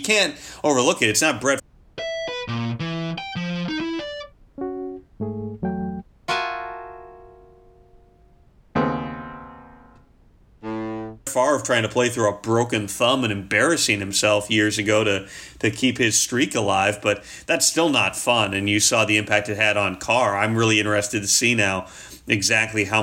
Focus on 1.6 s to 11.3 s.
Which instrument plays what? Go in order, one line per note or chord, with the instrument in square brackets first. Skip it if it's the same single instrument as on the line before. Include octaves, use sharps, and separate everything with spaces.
[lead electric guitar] E5
B4
A#2
E3
G5
F3
D#4
E4
D5
[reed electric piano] C#4 F#4
G#2 A3 G#4
E2 F#3 A3 G5
[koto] F4 F#4 A#4 E5 G#5 A5
[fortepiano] D#2 C#3 B3 C4
[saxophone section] A2